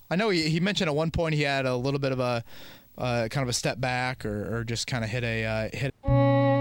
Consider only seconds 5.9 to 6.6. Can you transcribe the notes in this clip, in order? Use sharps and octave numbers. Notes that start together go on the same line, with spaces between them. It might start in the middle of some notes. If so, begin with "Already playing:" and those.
B2 C#4